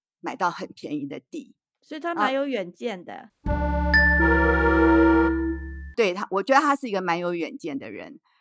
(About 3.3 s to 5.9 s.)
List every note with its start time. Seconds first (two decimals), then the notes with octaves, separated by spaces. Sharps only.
3.46 C#2 F3 D4
3.94 A6
4.19 E3 F#3 E4 A#4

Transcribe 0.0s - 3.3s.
买到很便宜的地，所以他蛮有远见的。